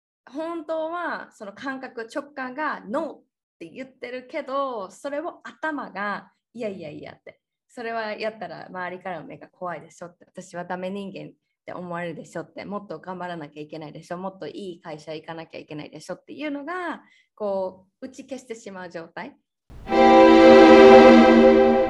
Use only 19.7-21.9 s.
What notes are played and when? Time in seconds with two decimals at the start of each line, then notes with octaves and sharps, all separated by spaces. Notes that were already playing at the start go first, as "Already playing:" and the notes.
19.88 A#3 E4 G4 C5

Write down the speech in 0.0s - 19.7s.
本当はその感覚、直感がノーって言ってるけど、それを頭がいやいやいやって、それはやったら周りからの目が怖いでしょって、私はダメ人間って思われるでしょってもっと頑張らなきゃいけないでしょもっといい会社行かなきゃいけないでしょっていうのがこう打ち消してしまう状態